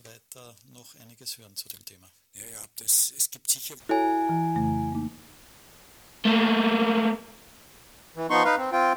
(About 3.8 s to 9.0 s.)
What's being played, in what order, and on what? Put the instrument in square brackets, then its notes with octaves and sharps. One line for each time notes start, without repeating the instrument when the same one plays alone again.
[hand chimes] E4 G#5 [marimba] F#4 A4 C#5
[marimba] E3
F2 C#3 A3
A#3 D#4
[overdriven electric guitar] A3 A#3
[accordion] E3
F3 B3 D#4 C6 C#6
D#4 B4 F5
C4
C4 F4 G5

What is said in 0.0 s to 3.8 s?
weiter noch einiges hören zu dem Thema. Ja, ja, das, es gibt sicher